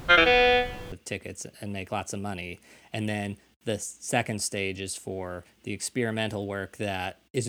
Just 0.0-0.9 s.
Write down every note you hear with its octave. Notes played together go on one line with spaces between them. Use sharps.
F3
E3
B3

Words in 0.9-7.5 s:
of tickets and make lots of money. And then the second stage is for the experimental work that is